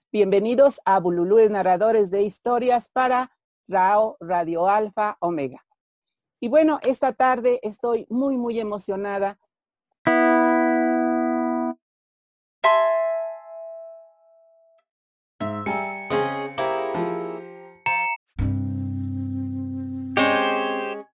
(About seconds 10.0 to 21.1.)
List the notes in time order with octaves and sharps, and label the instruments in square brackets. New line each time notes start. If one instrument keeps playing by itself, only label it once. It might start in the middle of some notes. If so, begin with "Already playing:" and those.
[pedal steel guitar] B3 E4
[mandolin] E5 G#5 A5 C6
[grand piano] G#2 [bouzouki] E5
[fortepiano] G3 [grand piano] G5 G#5 A#5 [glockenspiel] C#7
[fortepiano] C#3 C4 [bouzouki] C#4 G#4 D#5
[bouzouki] A#3 E4 G#4 [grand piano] G4 C5 A#5
[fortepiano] F3
[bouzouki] F3 [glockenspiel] A#5 C#7 E7
[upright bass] G2 C3 [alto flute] C4
[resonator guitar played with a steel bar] G#3 C#4 [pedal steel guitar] G4 C5